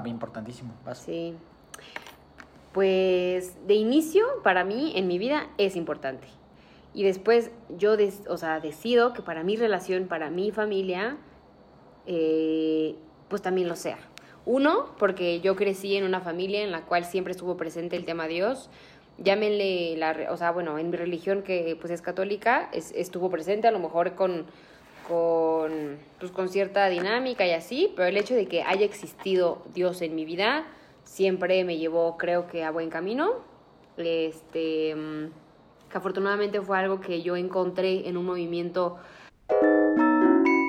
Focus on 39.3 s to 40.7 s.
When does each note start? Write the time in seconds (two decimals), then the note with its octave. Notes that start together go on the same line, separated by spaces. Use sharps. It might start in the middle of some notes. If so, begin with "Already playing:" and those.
39.49 G#4 B4 C5 D#5 F#5
39.62 D#4 A6
39.97 B3 D#4 C#5 A#5 E6 A6
40.21 C#4 E4 F#4
40.45 B5 C#7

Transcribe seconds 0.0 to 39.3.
Importantísimo. Vas. Sí. Pues de inicio, para mí, en mi vida, es importante. Y después yo, des- o sea, decido que para mi relación, para mi familia, eh, pues también lo sea. Uno, porque yo crecí en una familia en la cual siempre estuvo presente el tema Dios. Llámenle, la, o sea, bueno, en mi religión que pues es católica, es- estuvo presente a lo mejor con, con, pues, con cierta dinámica y así, pero el hecho de que haya existido Dios en mi vida siempre me llevó, creo que, a buen camino. Este, mm, que afortunadamente fue algo que yo encontré en un movimiento